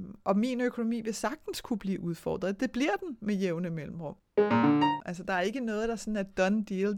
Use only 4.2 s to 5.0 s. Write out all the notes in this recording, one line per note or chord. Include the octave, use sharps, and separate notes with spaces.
G#3
A#2
D3
A#5